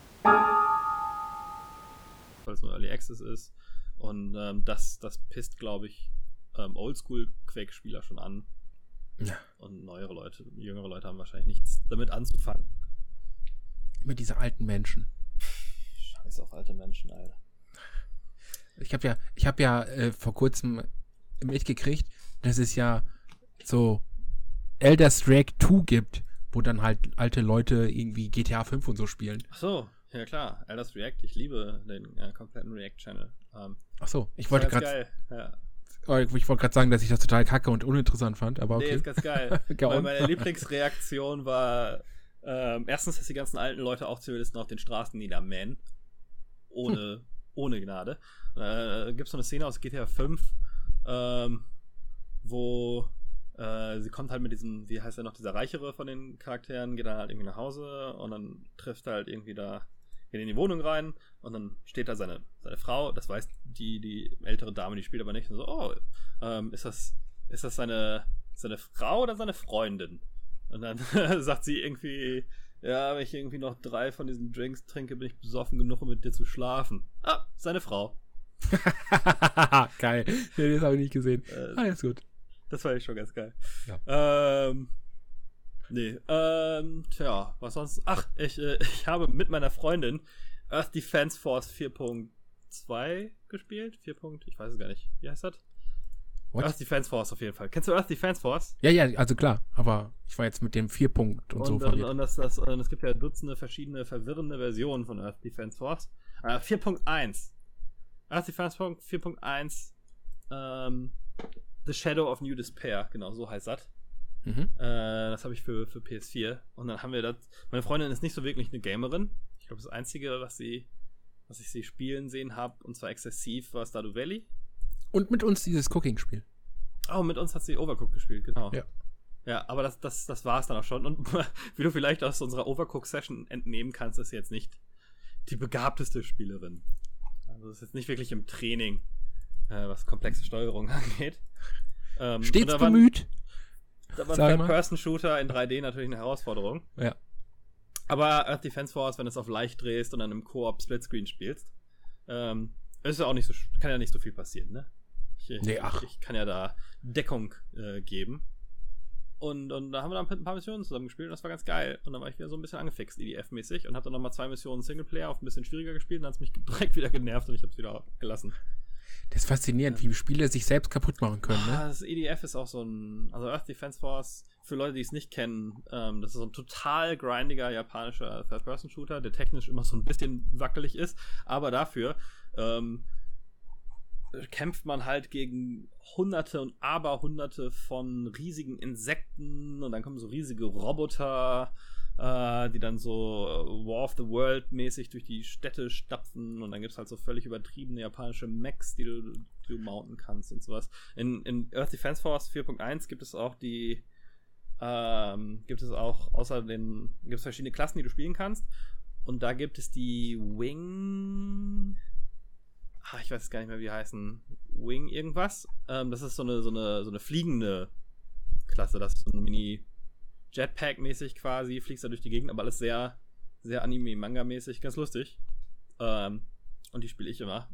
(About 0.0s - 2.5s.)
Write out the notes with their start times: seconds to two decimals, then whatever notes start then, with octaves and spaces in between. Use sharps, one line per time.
0.25 G#5 A5 D6 D#6 F6 G#6